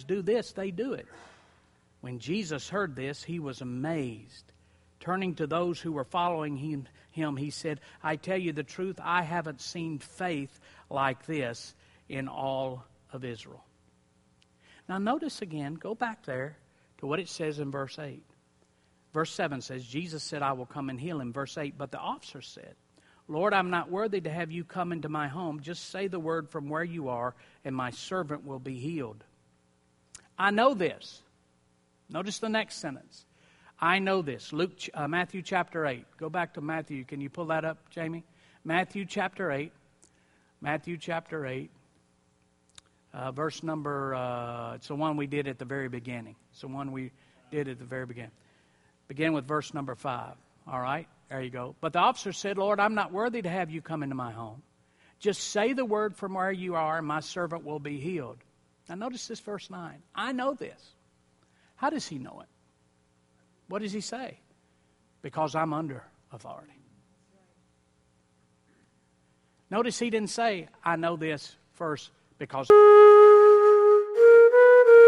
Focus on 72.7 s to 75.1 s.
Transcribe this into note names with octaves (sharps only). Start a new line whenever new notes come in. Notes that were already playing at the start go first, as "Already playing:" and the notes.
Already playing: G#4
A#4
B4
A#4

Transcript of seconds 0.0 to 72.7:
do this, they do it. When Jesus heard this, he was amazed. Turning to those who were following him, him, he said, I tell you the truth, I haven't seen faith like this in all of Israel. Now, notice again, go back there to what it says in verse 8. Verse 7 says, Jesus said, I will come and heal him. Verse 8, but the officer said, Lord, I'm not worthy to have you come into my home. Just say the word from where you are, and my servant will be healed. I know this. Notice the next sentence. I know this. Luke, uh, Matthew chapter 8. Go back to Matthew. Can you pull that up, Jamie? Matthew chapter 8. Matthew chapter 8. Uh, verse number, uh, it's the one we did at the very beginning. It's the one we did at the very beginning. Begin with verse number 5. All right? There you go. But the officer said, Lord, I'm not worthy to have you come into my home. Just say the word from where you are, and my servant will be healed. Now, notice this verse 9. I know this. How does he know it? What does he say? Because I'm under authority. Notice he didn't say, I know this first because